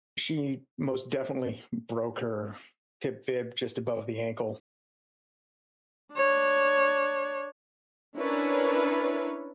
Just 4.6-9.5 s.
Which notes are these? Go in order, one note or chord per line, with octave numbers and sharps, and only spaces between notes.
D4 C#5
C#4 D4 E4 A#4 B4 C#5